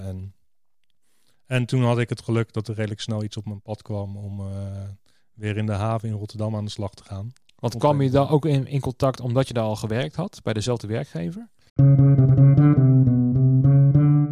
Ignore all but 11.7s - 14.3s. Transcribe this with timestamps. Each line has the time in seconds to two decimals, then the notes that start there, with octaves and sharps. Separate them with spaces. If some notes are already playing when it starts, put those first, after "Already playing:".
11.79 C#3
11.98 C#3
12.18 C3
12.29 C3
12.37 C#3
12.57 D3
12.77 C3
13.07 B2
13.35 C3
13.64 C#3
13.95 D3